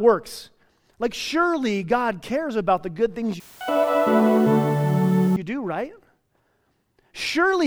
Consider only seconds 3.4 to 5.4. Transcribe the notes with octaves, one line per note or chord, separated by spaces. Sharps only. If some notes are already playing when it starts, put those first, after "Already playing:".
F#5
D4 B4 E5
B4 E5
A3 F#4 B4
F#4
D3 A4
F#3